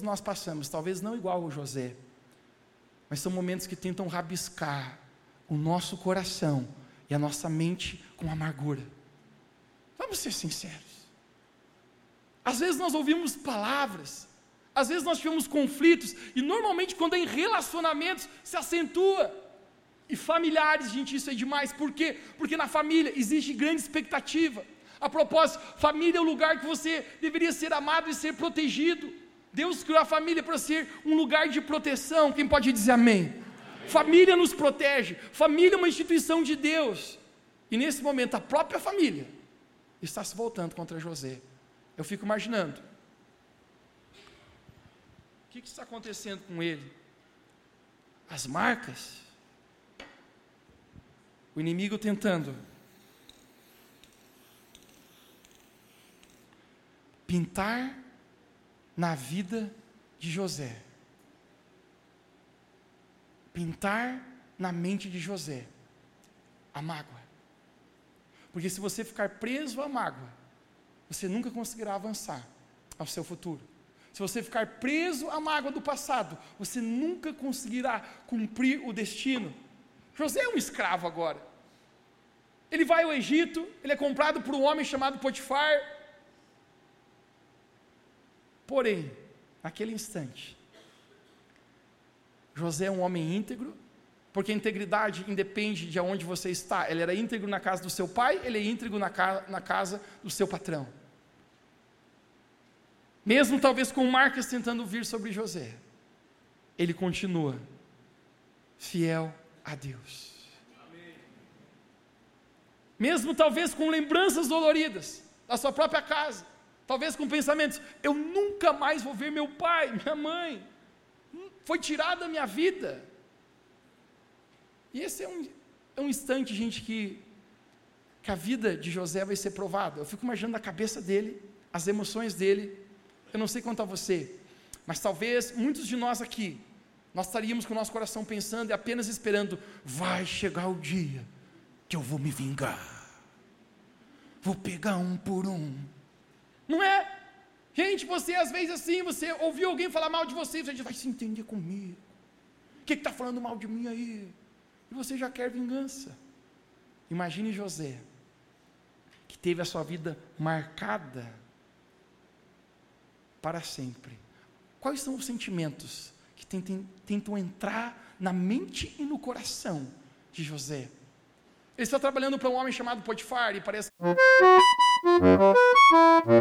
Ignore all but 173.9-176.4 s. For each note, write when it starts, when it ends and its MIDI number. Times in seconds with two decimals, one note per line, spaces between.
174.02 174.11 53
174.17 174.39 72
174.41 174.58 66
174.58 174.72 83
174.79 174.96 83
175.05 175.17 65
175.19 175.34 42
175.38 175.52 55
175.54 175.72 71
175.75 175.90 85
175.93 176.18 64
176.27 176.38 46